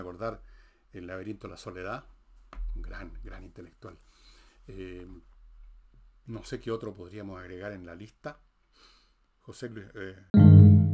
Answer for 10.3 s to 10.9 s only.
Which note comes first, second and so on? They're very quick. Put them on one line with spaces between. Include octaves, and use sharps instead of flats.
G#3 G2 D#3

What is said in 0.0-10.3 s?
a acordar, El laberinto de la soledad, un gran, gran intelectual. Em, no sé qué otro podríamos agregar en la lista. José Luis eh,